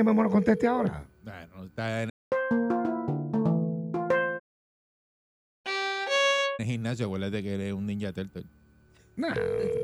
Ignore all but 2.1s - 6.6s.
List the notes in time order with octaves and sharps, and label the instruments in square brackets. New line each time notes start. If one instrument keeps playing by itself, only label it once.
[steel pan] C5
A#3
F4
E4
D3
A3
E3
F4
C5
[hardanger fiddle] G4
C#5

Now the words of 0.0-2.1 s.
Memo nos conteste ahora? Nah, no está en